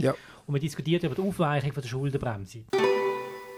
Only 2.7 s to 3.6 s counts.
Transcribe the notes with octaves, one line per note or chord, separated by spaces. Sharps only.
G4
A3
B4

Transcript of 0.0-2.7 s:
Ja. Und man diskutiert über die Aufweichung von der Schuldenbremse.